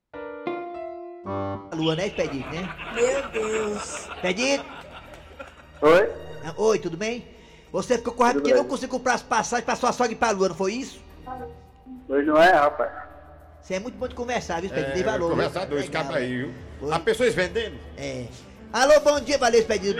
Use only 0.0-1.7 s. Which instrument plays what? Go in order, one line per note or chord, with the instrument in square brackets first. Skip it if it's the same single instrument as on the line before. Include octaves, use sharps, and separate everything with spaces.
[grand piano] D4 A#4 B4
[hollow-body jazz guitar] F4
[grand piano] E5
[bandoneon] G2 G3 [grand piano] C#6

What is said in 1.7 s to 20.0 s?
lua, né, Expedito, né? Meu Deus Expedito? Oi? Ah, Oi, tudo bem? Você ficou com raiva porque não bem. conseguiu comprar as passagens pra sua sogra ir pra lua, não foi isso? Hoje não é, rapaz. Você é muito bom de conversar, viu, Expedito? Tem É, valor. viu? conversador, esse Legal. cabra aí, viu? Oi. Há pessoas vendendo? É. Alô, bom dia, valeu, Expedito.